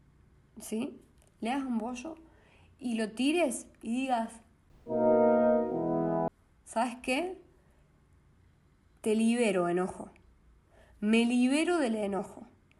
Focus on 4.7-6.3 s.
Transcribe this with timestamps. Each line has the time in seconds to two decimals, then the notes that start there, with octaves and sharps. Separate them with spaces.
4.87 B2 A#3 D#4 A#4
5.70 E3 G#3 B3 E4